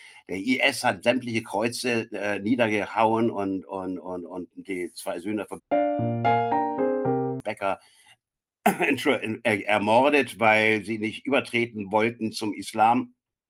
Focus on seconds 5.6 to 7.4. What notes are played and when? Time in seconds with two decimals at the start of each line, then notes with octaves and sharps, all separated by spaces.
5.71 D4 D5 F5
5.99 A#2
6.25 A#3 F5 G#5
6.51 D4 G5 A#5
6.78 C4 G#4 C5
7.05 C3 G4 A#4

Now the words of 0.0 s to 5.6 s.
Der IS hat sämtliche Kreuze äh, niedergehauen und, und, und, und die zwei Söhne von